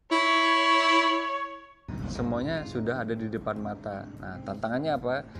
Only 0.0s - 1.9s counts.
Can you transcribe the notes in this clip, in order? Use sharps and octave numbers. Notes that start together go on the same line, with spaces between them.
E4 C#5